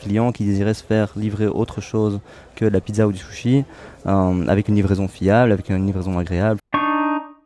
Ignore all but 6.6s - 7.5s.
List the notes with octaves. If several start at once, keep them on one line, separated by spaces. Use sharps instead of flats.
D4 D#4 C#6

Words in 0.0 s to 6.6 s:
clients qui désiraient se faire livrer autre chose que de la pizza ou du sushi, euh, avec une livraison fiable, avec une livraison agréable.